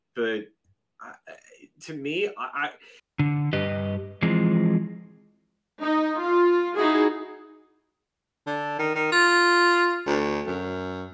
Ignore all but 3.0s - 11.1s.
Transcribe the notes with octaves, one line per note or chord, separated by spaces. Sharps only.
D3
G2 G4 B4 D#5
E3 F3 G#3 C4
D#4
F4
D#4 E4 F#4 G#4
D3
D#3
D#3
F4
D2
F#2